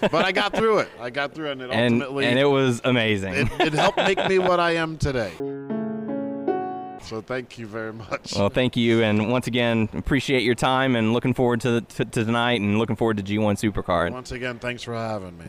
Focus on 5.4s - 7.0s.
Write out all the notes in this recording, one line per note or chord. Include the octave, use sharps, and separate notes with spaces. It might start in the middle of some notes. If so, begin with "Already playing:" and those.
Already playing: C#3
A3
C#4
F#4